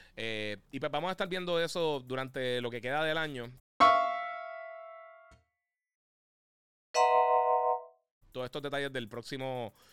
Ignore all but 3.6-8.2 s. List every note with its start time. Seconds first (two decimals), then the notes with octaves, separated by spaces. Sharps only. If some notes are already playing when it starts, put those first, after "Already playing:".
3.80 E5 F5 C#6 E6
6.94 B4 D#5 E5 F#5 A#5 C6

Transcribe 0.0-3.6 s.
Eh, y pues vamos a estar viendo eso durante lo que queda del año.